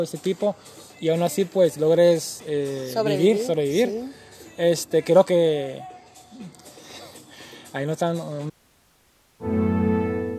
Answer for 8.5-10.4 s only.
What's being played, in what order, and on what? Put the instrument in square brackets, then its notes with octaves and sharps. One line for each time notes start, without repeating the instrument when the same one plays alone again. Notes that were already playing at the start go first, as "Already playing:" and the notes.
[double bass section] F#2 A3 [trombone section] A2 B3 A4